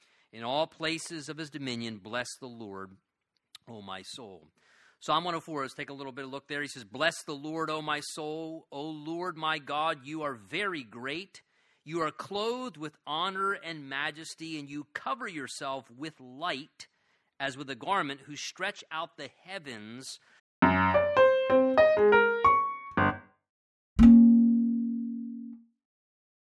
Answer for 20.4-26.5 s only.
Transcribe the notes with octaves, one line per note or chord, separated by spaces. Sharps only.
F#2
D5
C5
C4
D#5
G#3
A#4
C#6
G1
A#3 C#4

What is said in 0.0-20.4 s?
in all places of his dominion. Bless the Lord, O my soul. Psalm 104, let's take a little bit of look there. He says, Bless the Lord, O my soul. O Lord my God, you are very great. You are clothed with honor and majesty, and you cover yourself with light as with a garment, who stretch out the heavens